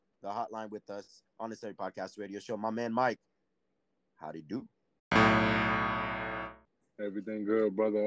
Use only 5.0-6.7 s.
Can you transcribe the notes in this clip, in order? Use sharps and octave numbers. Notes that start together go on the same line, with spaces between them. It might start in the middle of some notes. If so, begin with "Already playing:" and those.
B1 A2